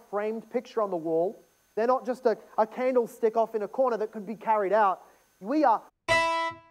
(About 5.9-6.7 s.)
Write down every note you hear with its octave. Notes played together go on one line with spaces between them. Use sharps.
E4 E5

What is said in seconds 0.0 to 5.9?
framed picture on the wall. They're not just a, a candlestick off in a corner that could be carried out. We are,